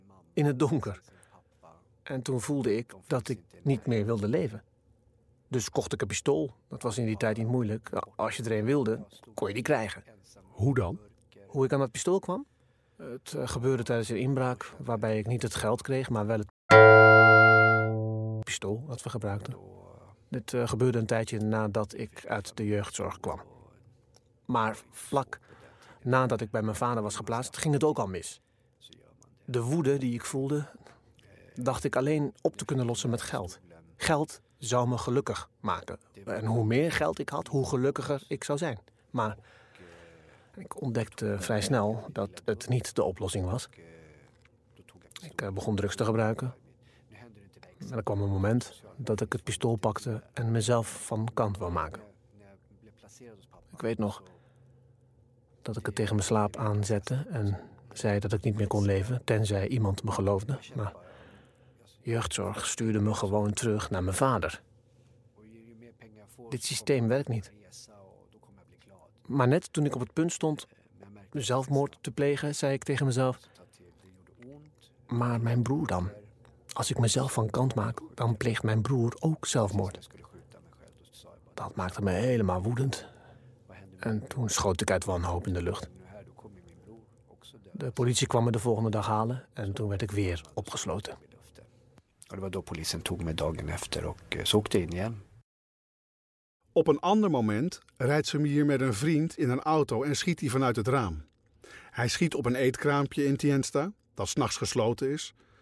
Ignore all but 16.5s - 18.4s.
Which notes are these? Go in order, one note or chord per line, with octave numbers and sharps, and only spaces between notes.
A2 F5